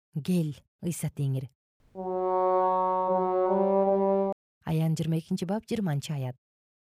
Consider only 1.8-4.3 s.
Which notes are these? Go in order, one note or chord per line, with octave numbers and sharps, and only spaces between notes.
F#3
F#3
G3
G3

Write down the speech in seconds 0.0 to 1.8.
кел ыйса теңир.